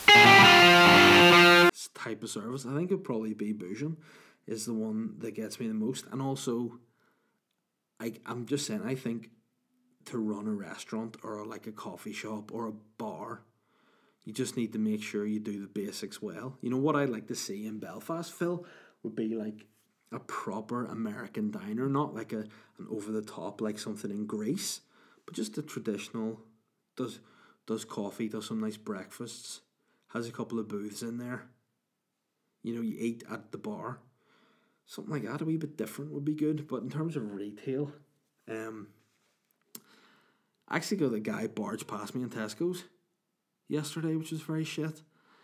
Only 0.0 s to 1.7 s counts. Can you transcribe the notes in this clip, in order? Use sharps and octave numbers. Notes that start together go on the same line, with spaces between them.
G#4
A#2
G4
G3
F4
F3
G2
F3
F3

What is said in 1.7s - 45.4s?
type of service. I think it'd probably be Boojum is the one that gets me the most. And also, I, I'm just saying, I think to run a restaurant or like a coffee shop or a bar, you just need to make sure you do the basics well. You know what I'd like to see in Belfast, Phil, would be like a proper American diner, not like a an over the top like something in Greece, but just a traditional does does coffee, does some nice breakfasts, has a couple of booths in there. You know, you eat at the bar. Something like that, a wee bit different would be good. But in terms of retail, um, I actually got a guy barge past me in Tesco's yesterday, which was very shit.